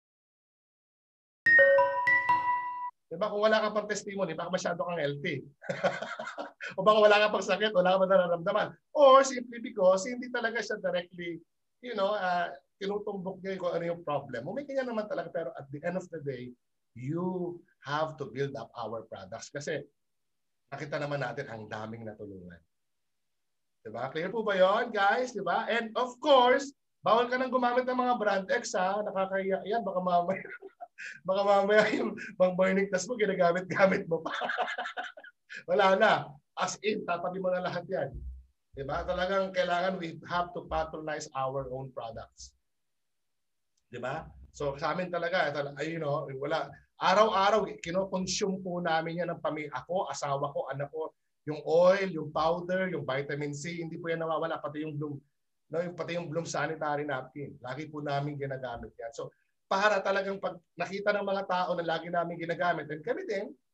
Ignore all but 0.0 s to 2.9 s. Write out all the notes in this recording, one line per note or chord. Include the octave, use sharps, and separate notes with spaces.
A#6
C#5
B5
B6
B5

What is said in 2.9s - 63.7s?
diba, kung wala ka pang testimony, baka masyado kang healthy. o baka wala ka pang sakit, wala ka pang nararamdaman. Or simply because hindi talaga siya directly, you know, uh, tinutumbok niya kung ano yung problem. May kanya naman talaga, pero at the end of the day, you have to build up our products. Kasi nakita naman natin ang daming natulungan. Diba? Clear po ba yon guys? Diba? And of course, bawal ka nang gumamit ng mga brand X ha. Nakakaya yan. Baka mamaya, baka mamaya yung pang burning test mo, ginagamit-gamit mo pa. Wala na. As in, tatabi mo na lahat yan. Diba? Talagang kailangan we have to patronize our own products. Diba? So sa amin talaga, you know, wala, Araw-araw, kino-consume po namin yan ng pamilya. Ako, asawa ko, anak ko, yung oil, yung powder, yung vitamin C, hindi po yan nawawala. Pati yung Bloom, no, yung, pati yung Bloom sanitary napkin. Lagi po namin ginagamit yan. So, para talagang pag nakita ng mga tao na lagi namin ginagamit, and kami din,